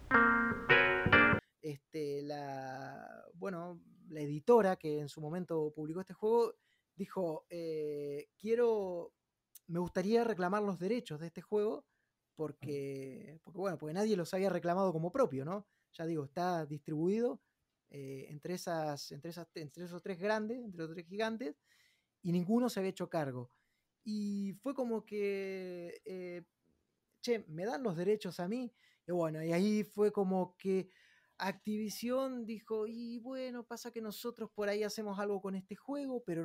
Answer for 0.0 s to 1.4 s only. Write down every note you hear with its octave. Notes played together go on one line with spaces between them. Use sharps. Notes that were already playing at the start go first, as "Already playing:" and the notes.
A#3 C4
C4 F#4 A#4 B4 C#5 G#5
A#3 D4 F#4 G#4 C5 D5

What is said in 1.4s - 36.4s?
este, la, bueno, la editora que en su momento publicó este juego, dijo, eh, quiero, me gustaría reclamar los derechos de este juego porque, porque, bueno, porque nadie los había reclamado como propio, ¿no? Ya digo, está distribuido eh, entre, esas, entre, esas, entre esos tres grandes, entre los tres gigantes, y ninguno se había hecho cargo. Y fue como que, eh, che, me dan los derechos a mí. Y bueno, y ahí fue como que Activision dijo, y bueno, pasa que nosotros por ahí hacemos algo con este juego, pero